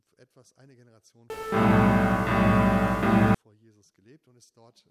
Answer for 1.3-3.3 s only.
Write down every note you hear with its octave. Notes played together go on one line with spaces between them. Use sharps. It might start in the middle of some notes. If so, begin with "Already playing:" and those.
Already playing: A4
B1 A2 G3
B1 A2 G3
B1 A2 G3